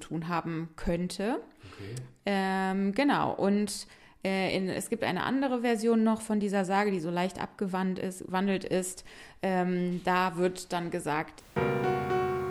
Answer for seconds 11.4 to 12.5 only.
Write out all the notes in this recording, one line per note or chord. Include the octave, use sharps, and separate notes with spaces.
C#2 B2 G3 A#4
F#4
F#4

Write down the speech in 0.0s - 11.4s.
tun haben könnte. Okay. Ähm, genau, und äh, in, es gibt eine andere Version noch von dieser Sage, die so leicht abgewandelt ist. Wandelt ist. Ähm, da wird dann gesagt,